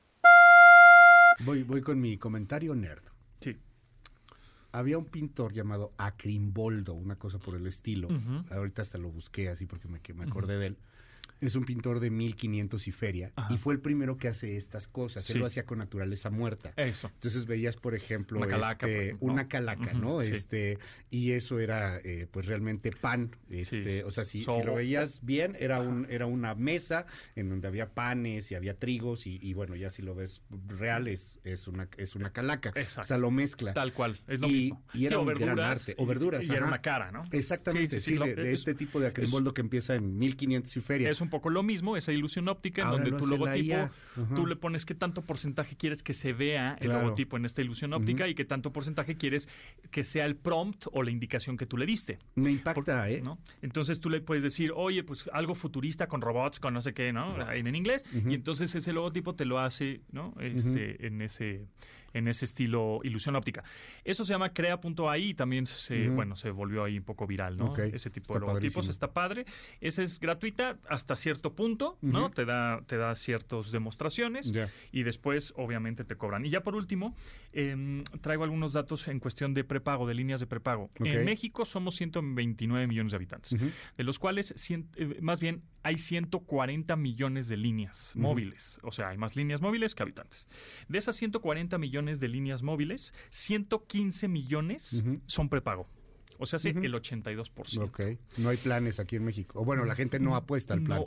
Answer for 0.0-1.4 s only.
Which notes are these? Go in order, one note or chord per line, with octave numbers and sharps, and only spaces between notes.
F5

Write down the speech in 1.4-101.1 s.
Voy, voy con mi comentario nerd. Sí. Había un pintor llamado Acrimboldo, una cosa por el estilo. Ahorita hasta lo busqué así porque me, que me acordé de él. Es un pintor de 1500 y feria. Ajá. Y fue el primero que hace estas cosas. Sí. Él lo hacía con naturaleza muerta. Eso. Entonces veías, por ejemplo, Una calaca, este, por ejemplo, una ¿no? calaca, ¿no? Este, y eso era, eh, pues realmente pan. Este, Sí. O sea, si, So- si lo veías bien, era un, era una mesa en donde había panes y había trigos, y, y bueno, ya si lo ves real, es, es una, es una calaca. Exacto. O sea, lo mezcla. Tal cual, es lo Y- mismo. y era o un gran arte. O verduras, Y, y era una cara, ¿no? Exactamente, sí, lo- de, de es- este tipo de acrimboldo que empieza en 1500 y feria. Es un poco lo mismo, esa ilusión óptica, en donde tu logotipo, tú le pones qué tanto porcentaje quieres que se vea el Claro. logotipo en esta ilusión óptica y qué tanto porcentaje quieres que sea el prompt o la indicación que tú le diste. Me impacta, ¿eh? ¿no? Entonces tú le puedes decir, oye, pues algo futurista con robots, con no sé qué, ¿no? En, en inglés. Y entonces ese logotipo te lo hace, ¿no? Este, en ese en ese estilo ilusión óptica. Eso se llama crea.ai y también se, bueno, se volvió ahí un poco viral, ¿no? Ese tipo está de logotipos padrísimo. está padre. Esa es gratuita hasta cierto punto, ¿no? Te da te da ciertas demostraciones y después obviamente te cobran. Y ya por último, em, traigo algunos datos en cuestión de prepago, de líneas de prepago. En México somos 129 millones de habitantes de los cuales, cien- eh, más bien, hay 140 millones de líneas móviles. O sea, hay más líneas móviles que habitantes. De esas 140 millones de líneas móviles, 115 millones son prepago. O sea, sí, el 82%. Ok. No hay planes aquí en México. O bueno, la gente no apuesta al plan.